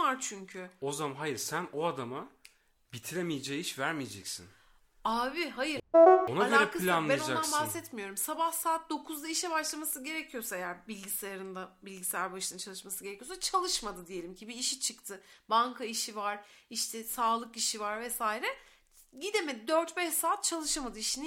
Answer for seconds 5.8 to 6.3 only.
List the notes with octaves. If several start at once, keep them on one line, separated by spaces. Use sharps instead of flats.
E4
F#4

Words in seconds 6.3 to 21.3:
Ona göre alakası yok. Ben ondan planlayacaksın. bahsetmiyorum. Sabah saat 9'da işe başlaması gerekiyorsa eğer bilgisayarında bilgisayar başında çalışması gerekiyorsa çalışmadı diyelim ki bir işi çıktı. Banka işi var, işte sağlık işi var vesaire. Gidemedi 4-5 saat çalışamadı işini